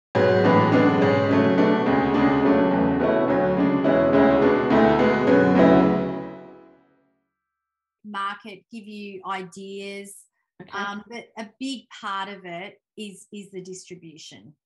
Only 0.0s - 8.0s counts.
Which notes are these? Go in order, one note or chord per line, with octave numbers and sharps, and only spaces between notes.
G#2 F#3 B3
A2 E3 G#3 D4
F#2 D3 G#3 B3 D4
G#2 G#3 C#4
C#3 F#3 A3
B2 A3 D4
D2 C#3 G#3
D2 C#3 G#3 D4
C#2 C#3 F#3 A3 D4
E2 C#3 E3 A3
B2 A3 C#4 E4
D2 D3 F#3
C#3 G#3 D4
E2 B2 G#3 C#4 E4
D2 C#3 G#3 C#4 E4
B2 G#3 D4
D2 D3 A3 E4
B2 G#3 B3
F#2 D3 F#3 B3
D2 C#3 F#3 B3 E4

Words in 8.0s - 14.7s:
market, give you ideas. Okay. Um. But a big part of it is is the distribution.